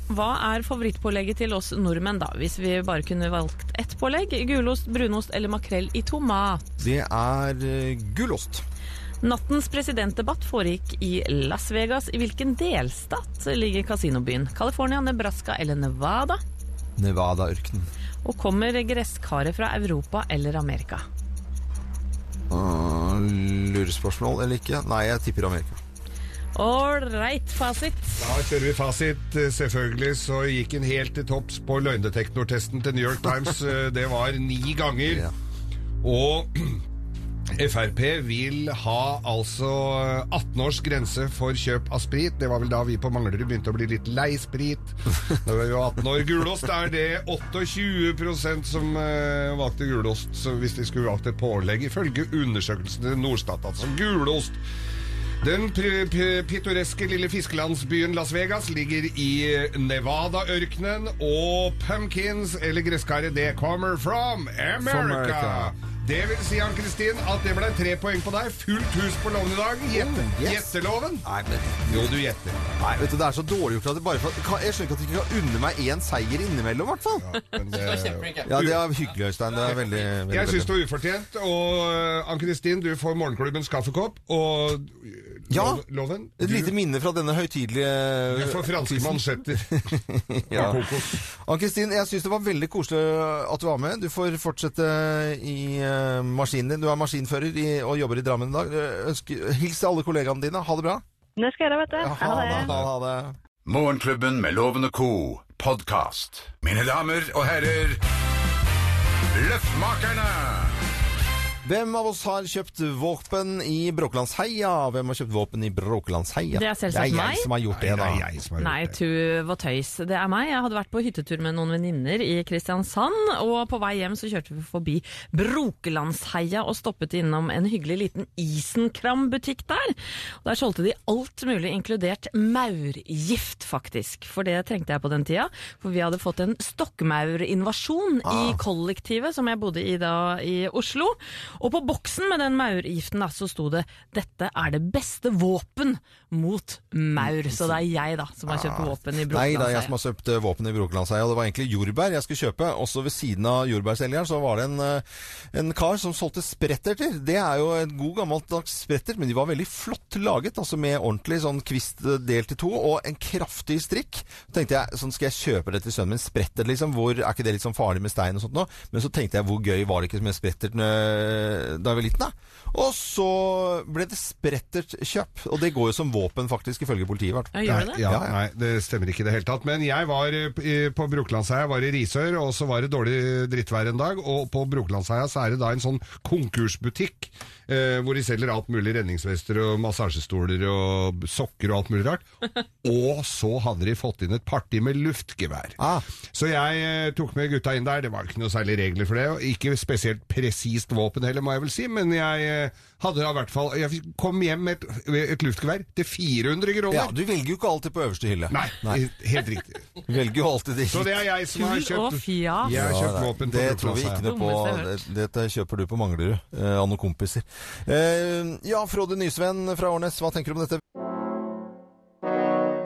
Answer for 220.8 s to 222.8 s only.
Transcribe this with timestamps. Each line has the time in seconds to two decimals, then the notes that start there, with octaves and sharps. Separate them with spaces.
220.95 A2 F#3 A3 C4
222.22 D#3 F#3 B3 D#4